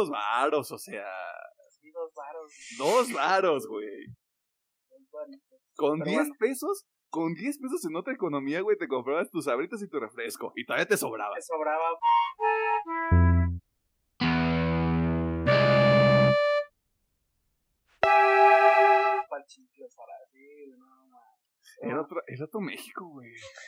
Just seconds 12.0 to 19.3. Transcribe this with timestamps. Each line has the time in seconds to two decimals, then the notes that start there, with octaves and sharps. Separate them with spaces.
12.02 A#5 C6 C#6
12.39 A4 G#5 A#5
12.86 E4
13.11 F2
14.21 E2 B3
15.47 C2 G#3 D5
18.03 G4 E5 G#5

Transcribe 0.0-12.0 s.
dos varos, o sea. Sí, dos varos. Dos varos, güey. Con diez pesos, con 10 pesos en otra economía, güey, te comprabas tus abritas y tu refresco. Y todavía te sobraba. Te sobraba